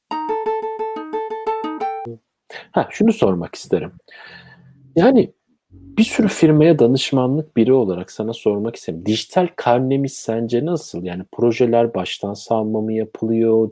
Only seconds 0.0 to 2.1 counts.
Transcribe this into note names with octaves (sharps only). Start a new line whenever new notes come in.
D#4 A#5
A4
A4
A4
A4
D#4
A4
A4
A4 A5
D#4
A4 G5